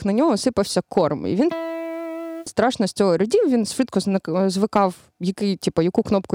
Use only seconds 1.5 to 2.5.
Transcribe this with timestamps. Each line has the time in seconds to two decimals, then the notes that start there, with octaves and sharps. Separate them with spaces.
1.51 E4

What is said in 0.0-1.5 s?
на нього сипався корм. І він